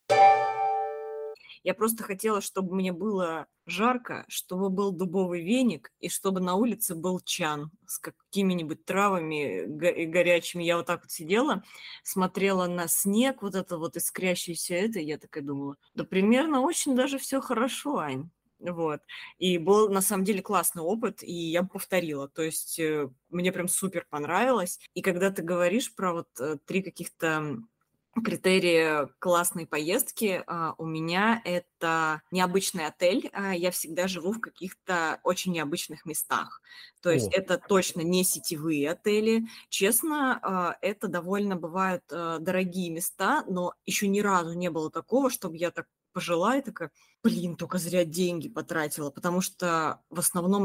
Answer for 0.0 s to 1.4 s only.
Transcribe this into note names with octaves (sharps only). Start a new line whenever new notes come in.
A4 D5 G5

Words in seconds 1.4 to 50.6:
Я просто хотела, чтобы мне было жарко, чтобы был дубовый веник и чтобы на улице был чан с какими-нибудь травами горячими. Я вот так вот сидела, смотрела на снег, вот это вот искрящееся это, и я такая думала, да примерно очень даже все хорошо, Ань. Вот. И был на самом деле классный опыт, и я бы повторила. То есть э, мне прям супер понравилось. И когда ты говоришь про вот э, три каких-то критерии классной поездки а, у меня это необычный отель. а, Я всегда живу в каких-то очень необычных местах. То есть О. это точно не сетевые отели. Честно, а, это довольно бывают а, дорогие места, но еще ни разу не было такого, чтобы я так пожила и такая, блин, только зря деньги потратила, потому что в основном